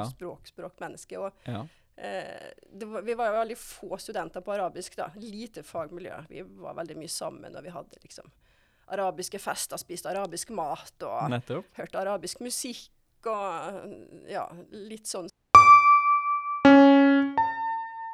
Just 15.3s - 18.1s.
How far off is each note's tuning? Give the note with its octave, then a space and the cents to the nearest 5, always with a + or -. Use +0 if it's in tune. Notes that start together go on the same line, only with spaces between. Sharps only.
D6 -20
C#4 +0
A5 +40